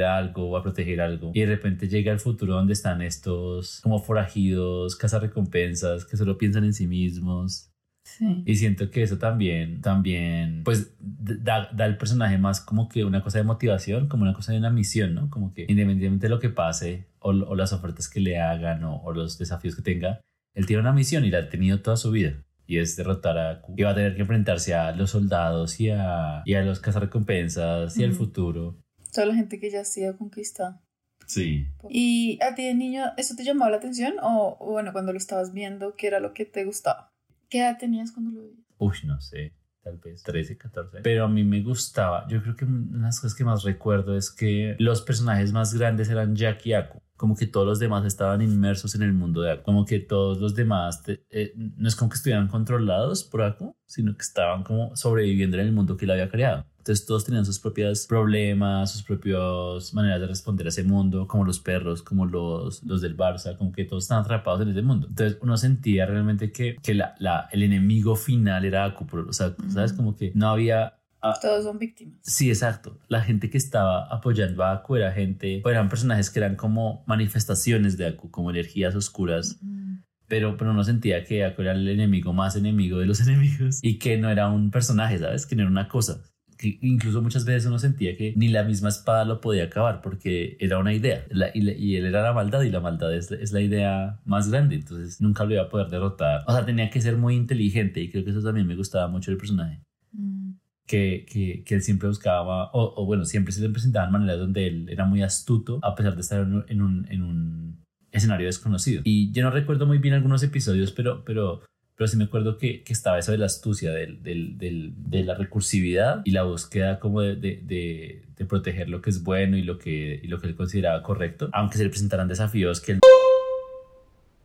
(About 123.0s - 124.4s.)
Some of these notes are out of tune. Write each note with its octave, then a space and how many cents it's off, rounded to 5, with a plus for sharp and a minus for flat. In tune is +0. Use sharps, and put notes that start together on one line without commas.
C5 -10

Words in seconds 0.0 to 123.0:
algo o a proteger algo y de repente llega el futuro donde están estos como forajidos, recompensas que solo piensan en sí mismos. Sí. Y siento que eso también, también, pues da, da al personaje más como que una cosa de motivación, como una cosa de una misión, ¿no? Como que independientemente de lo que pase o, o las ofertas que le hagan o, o los desafíos que tenga, él tiene una misión y la ha tenido toda su vida y es derrotar a Q. Y va a tener que enfrentarse a los soldados y a, y a los cazarrecompensas y al futuro. Toda la gente que ya ha sido conquistada. Sí. ¿Y a ti de niño eso te llamaba la atención? O, bueno, cuando lo estabas viendo, ¿qué era lo que te gustaba? ¿Qué edad tenías cuando lo veías? Uy, no sé. Tal vez 13, 14. Pero a mí me gustaba. Yo creo que una de las cosas que más recuerdo es que los personajes más grandes eran Jack y Aku como que todos los demás estaban inmersos en el mundo de Aku, como que todos los demás, eh, no es como que estuvieran controlados por Aku, sino que estaban como sobreviviendo en el mundo que él había creado. Entonces todos tenían sus propios problemas, sus propias maneras de responder a ese mundo, como los perros, como los, los del Barça, como que todos estaban atrapados en ese mundo. Entonces uno sentía realmente que, que la, la, el enemigo final era Aku, o sea, ¿sabes? Como que no había Ah. Todos son víctimas. Sí, exacto. La gente que estaba apoyando a Aku era gente, eran personajes que eran como manifestaciones de Aku, como energías oscuras. Pero, pero no sentía que Aku era el enemigo más enemigo de los enemigos y que no era un personaje, ¿sabes? Que no era una cosa que incluso muchas veces uno sentía que ni la misma espada lo podía acabar porque era una idea y, él era la maldad y la maldad es, es, la idea más grande, entonces nunca lo iba a poder derrotar. O sea, tenía que ser muy inteligente y creo que eso también me gustaba mucho del personaje. Que, que, que, él siempre buscaba, o, o, bueno, siempre se le presentaban maneras donde él era muy astuto a pesar de estar en un, en un escenario desconocido. Y yo no recuerdo muy bien algunos episodios, pero, pero pero sí me acuerdo que, que estaba eso de la astucia, del, del, del, de la recursividad y la búsqueda como de, de, de, proteger lo que es bueno y lo que, y lo que él consideraba correcto, aunque se le presentaran desafíos que él